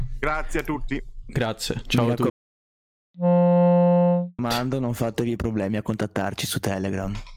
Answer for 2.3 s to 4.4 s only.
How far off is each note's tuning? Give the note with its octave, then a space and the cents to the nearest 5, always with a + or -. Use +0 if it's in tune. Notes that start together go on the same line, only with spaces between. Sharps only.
F3 +10